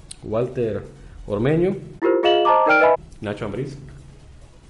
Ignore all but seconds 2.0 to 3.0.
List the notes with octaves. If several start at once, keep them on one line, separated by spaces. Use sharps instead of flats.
E4 F4 G4 A#4 C5
F4 G#4 D#5 F5 E7 F#7
C5 D#5 A5 A#5 D6
D#4 A#4 D5 G5 F6 D7
B4 D#5 E5 G#5 B5